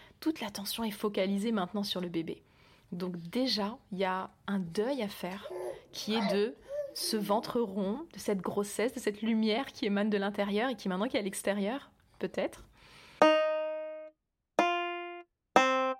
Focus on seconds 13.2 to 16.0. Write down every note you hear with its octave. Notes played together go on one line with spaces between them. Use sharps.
D#4
F4
C4